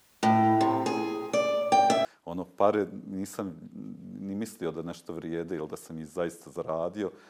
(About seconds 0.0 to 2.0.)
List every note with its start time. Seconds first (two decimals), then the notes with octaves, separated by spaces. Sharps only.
0.23 A2
0.61 C3
0.86 G#4
1.33 D5
1.72 G5
1.90 E5